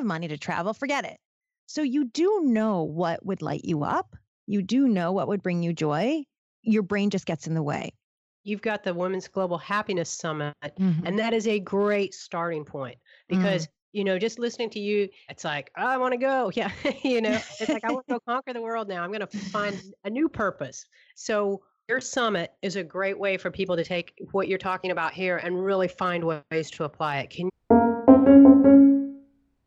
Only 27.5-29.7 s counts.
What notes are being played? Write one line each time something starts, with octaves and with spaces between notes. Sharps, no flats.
A#3
C4
C#4
C4
C#4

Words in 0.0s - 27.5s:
have money to travel. Forget it. So you do know what would light you up. You do know what would bring you joy. Your brain just gets in the way. You've got the Women's Global Happiness Summit, mm-hmm. and that is a great starting point because. Mm-hmm. You know, just listening to you, it's like, oh, I want to go. Yeah. you know, it's like, I want to go conquer the world now. I'm going to find a new purpose. So, your summit is a great way for people to take what you're talking about here and really find ways to apply it. Can